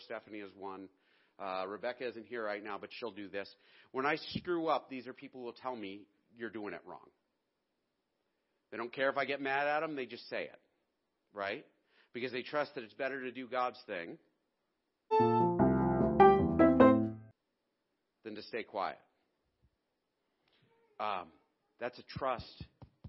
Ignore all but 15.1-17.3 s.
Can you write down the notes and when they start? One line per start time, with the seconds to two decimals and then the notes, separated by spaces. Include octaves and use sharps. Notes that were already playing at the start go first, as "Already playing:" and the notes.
Already playing: A4 A5
15.19 A#2
15.40 F3
15.59 C2
15.80 F3
16.00 D2
16.19 G3 G4 G5
16.39 E2
16.59 C4 E4 E5
16.80 A2 C4 C5